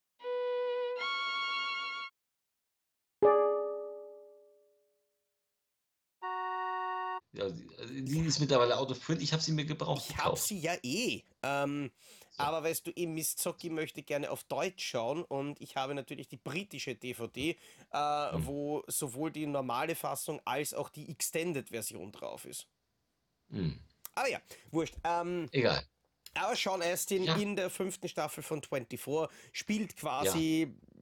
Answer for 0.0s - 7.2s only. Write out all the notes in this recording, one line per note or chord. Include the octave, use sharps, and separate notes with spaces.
B4
C#6 F6
G#4 D5
F#4 A#5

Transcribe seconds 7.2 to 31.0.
Ja, die, also die ist mittlerweile out of print. Ich habe sie mir gebraucht Ich habe sie ja eh. Ähm, Aber weißt du, Miss Zocki möchte gerne auf Deutsch schauen und ich habe natürlich die britische DVD, äh, Hm. wo sowohl die normale Fassung als auch die Extended-Version drauf ist. Hm. Aber ja, wurscht. Ähm, Egal. Aber Sean Astin Ja. in der fünften Staffel von 24 spielt quasi